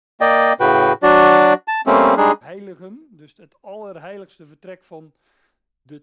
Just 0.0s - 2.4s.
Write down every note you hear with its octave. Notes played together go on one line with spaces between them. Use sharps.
A#3 D5 D#5 G5
A2 C#3 F#4 B4 G5
F#3 D4 F#4 D5
A5
G3 A3 A#3 C4 C#4
G3 G#3 D4 D#4 G#4